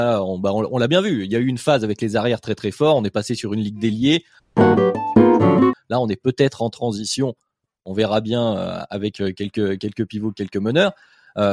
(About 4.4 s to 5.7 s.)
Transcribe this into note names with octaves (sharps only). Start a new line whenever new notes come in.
G2 D#3 A#3 D#4 F#4 F#5
F#3 G4 B4
A5
A#3 B3 D#4 F4 G#4
D3 F3 F#3 C#4
C4 F#4